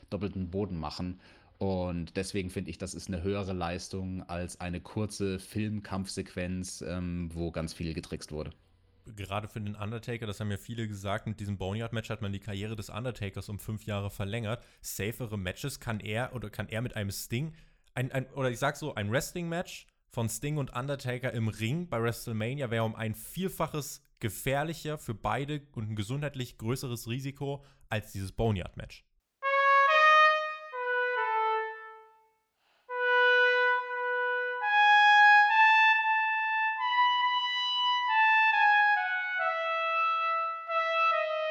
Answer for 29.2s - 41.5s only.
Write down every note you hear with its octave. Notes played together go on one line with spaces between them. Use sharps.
C#5
D#5
B4
A4
B4
B4
G#5
A5
A5
B5
B5
A5
G#5
F#5
E5
E5
D#5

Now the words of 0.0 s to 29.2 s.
doppelten Boden machen. Und deswegen finde ich, das ist eine höhere Leistung als eine kurze Filmkampfsequenz, ähm, wo ganz viel getrickst wurde. Gerade für den Undertaker, das haben ja viele gesagt, mit diesem Boneyard-Match hat man die Karriere des Undertakers um fünf Jahre verlängert. Safere Matches kann er oder kann er mit einem Sting, ein, ein, oder ich sag so, ein Wrestling-Match von Sting und Undertaker im Ring bei WrestleMania wäre um ein Vielfaches gefährlicher für beide und ein gesundheitlich größeres Risiko als dieses Boneyard-Match.